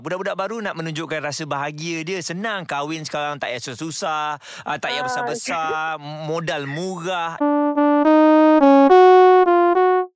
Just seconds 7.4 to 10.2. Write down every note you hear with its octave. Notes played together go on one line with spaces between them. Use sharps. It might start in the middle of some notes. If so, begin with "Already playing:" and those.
Already playing: D4
D4
D#4
C#4
F#4
F4
F#4